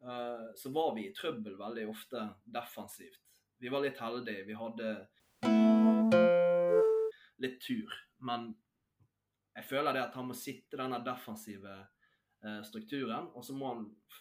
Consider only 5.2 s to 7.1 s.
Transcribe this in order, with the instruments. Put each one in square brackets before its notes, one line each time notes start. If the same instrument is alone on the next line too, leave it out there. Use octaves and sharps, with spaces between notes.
[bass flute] A3 [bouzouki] B3 E4
[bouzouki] F3
[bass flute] A4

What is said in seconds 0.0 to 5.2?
så var vi i trøbbel veldig ofte defensivt. Vi var litt heldige, vi hadde